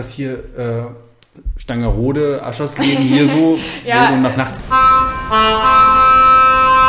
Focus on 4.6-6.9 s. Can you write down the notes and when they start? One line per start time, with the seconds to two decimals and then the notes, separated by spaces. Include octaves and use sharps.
4.71 C4
5.31 A3
5.62 C4
5.93 C4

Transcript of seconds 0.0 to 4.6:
das hier äh, Stangerode, Aschersleben hier so, Ja. wo du nach nachts